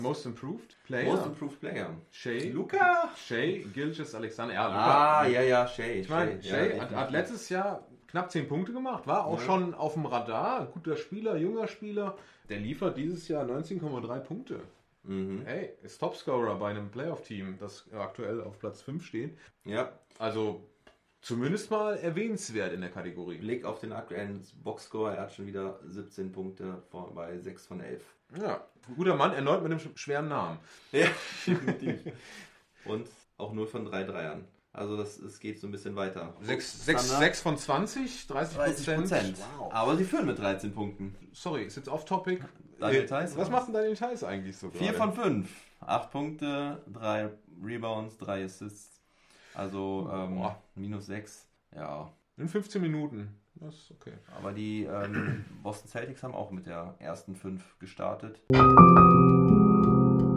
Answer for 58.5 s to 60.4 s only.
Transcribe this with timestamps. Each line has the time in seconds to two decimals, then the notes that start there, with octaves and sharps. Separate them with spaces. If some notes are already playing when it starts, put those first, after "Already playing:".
Already playing: C3
58.59 D#6
58.77 F3 D6
58.96 D#6
59.14 C3
59.50 G#3
59.87 C3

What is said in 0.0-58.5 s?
Most Improved Player. Most Improved Player. Shay. Luca! Shay Gilgis Alexander. Ja, Luka. Ah, ja, ja, Shay. Ich meine, Shay, Shay ja, hat, hat letztes Jahr knapp 10 Punkte gemacht, war auch Ja. schon auf dem Radar, guter Spieler, junger Spieler. Der liefert dieses Jahr 19,3 Punkte. Mhm. Hey, ist Topscorer bei einem Playoff-Team, das aktuell auf Platz 5 steht. Ja, Also zumindest mal erwähnenswert in der Kategorie. Blick auf den aktuellen Boxscore. Er hat schon wieder 17 Punkte vor, bei 6 von 11. Ja, guter Mann, erneut mit einem sch- schweren Namen. Ja, definitiv. Und auch nur von 3 Dreiern. Also das, es geht so ein bisschen weiter. 6, Standard. von 20, 30 30 Prozent. Wow. Aber sie führen mit 13 Punkten. Sorry, ist jetzt off-topic. Daniel? Was macht denn Daniel Theiss eigentlich so 4 gerade? von 5. 8 Punkte, 3 Rebounds, 3 Assists. Also ähm, Boah. minus 6. Ja, In 15 Minuten. Das ist okay. aber die ähm, Boston Celtics haben auch mit der ersten 5 gestartet.